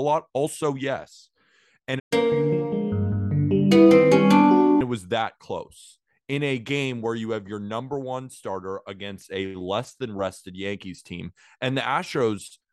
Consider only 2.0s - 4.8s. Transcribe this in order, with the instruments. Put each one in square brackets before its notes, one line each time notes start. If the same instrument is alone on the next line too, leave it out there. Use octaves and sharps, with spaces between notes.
[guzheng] A#3 [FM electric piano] C#4
[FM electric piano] D3
F3
G#3
G2
G2
D3
G3
[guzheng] B3 [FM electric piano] E4
[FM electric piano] D#3 [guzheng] C4
[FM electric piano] G3 [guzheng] C#4
[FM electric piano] B3 [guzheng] D4
[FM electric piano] F#4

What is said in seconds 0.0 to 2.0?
lot? Also, yes. And